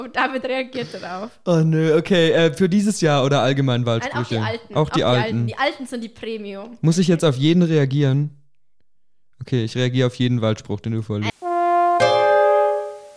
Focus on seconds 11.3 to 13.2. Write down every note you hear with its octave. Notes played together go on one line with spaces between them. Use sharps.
F4
G#4 C5 D5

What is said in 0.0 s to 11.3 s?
und David reagiert darauf. Oh nö, okay. Äh, für dieses Jahr oder allgemein Nein, Wahlsprüche? auch die Alten. Auch die, Alten. Die Alten sind die Premium. Muss ich jetzt auf jeden reagieren? Okay, ich reagiere auf jeden Wahlspruch, den du vorliest.